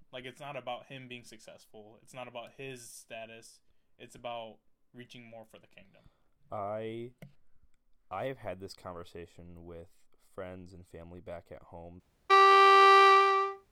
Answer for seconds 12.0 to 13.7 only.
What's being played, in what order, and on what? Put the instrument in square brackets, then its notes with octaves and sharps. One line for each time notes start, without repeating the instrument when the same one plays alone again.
[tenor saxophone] G4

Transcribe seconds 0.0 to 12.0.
Like it's not about him being successful. It's not about his status. It's about reaching more for the kingdom. I I have had this conversation with friends and family back at home.